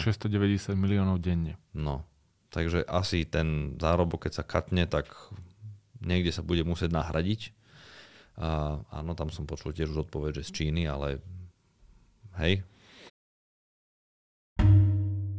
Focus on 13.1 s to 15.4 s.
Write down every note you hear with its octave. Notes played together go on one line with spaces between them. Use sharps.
G2 D#4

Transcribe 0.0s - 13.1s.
690 miliónov denne. No. Takže asi ten zárobok, keď sa katne, tak niekde sa bude musieť nahradiť. A, áno, tam som počul tiež už odpoveď, že z Číny, ale hej.